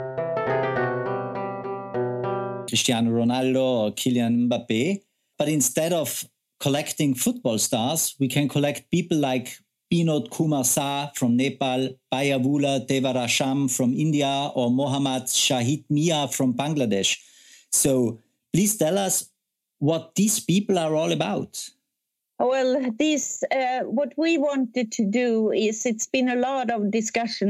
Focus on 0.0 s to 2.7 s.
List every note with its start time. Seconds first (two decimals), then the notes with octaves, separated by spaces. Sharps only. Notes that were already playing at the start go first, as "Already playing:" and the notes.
Already playing: C3
0.18 E3
0.37 A4
0.47 C3 G#4
0.63 G4
0.76 B2 F#4
1.06 G3
1.35 G3
1.64 G3
1.94 B2
2.24 G3